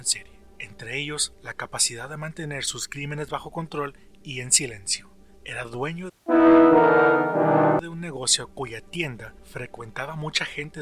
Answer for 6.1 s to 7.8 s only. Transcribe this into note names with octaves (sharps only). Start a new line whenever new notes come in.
B3 D#4 E4
D3 E3 B3 D#4 A#4
B2 D#3 E3 G3 D4